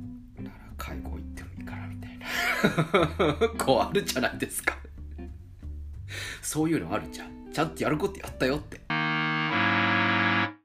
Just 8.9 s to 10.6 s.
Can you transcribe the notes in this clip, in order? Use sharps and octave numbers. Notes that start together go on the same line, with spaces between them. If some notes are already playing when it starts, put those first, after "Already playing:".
Already playing: D#3 A#3 D#4
G#2 F#3 A#3 C#4 E4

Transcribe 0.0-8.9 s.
あなら介護行ってもいいかなみたいな。こうあるじゃないですか。そういうのあるじゃん。ちゃんとやることやったよって。